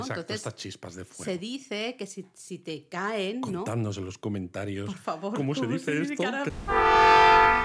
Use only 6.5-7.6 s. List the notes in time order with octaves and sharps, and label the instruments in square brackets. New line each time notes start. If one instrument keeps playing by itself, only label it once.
[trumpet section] B3 F4 G4 A4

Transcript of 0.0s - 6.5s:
Exacto, Entonces, estas chispas de fuego. se dice que si, si te caen, ¿no? Contadnos en los comentarios Por favor, cómo se ¿cómo dice se- esto, que ahora que